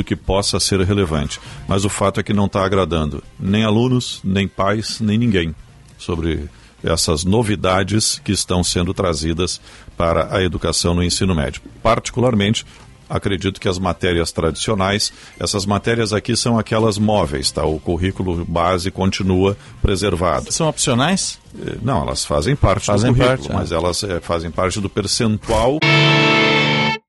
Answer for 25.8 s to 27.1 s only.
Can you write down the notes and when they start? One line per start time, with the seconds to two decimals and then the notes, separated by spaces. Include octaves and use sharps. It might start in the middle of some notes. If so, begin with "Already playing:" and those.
25.82 D2 D3 F#3 A3 E4 A4 A#4